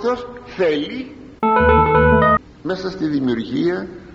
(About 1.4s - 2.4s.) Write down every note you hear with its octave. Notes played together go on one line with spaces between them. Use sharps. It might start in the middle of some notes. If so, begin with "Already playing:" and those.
A3 A4
D#2 B4
A4
D#3
A4
D#2 B4
A3
D#5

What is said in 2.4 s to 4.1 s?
μέσα στη δημιουργία